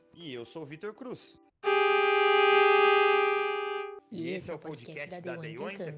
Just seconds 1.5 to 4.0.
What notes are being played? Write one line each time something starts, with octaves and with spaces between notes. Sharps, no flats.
G4 G#4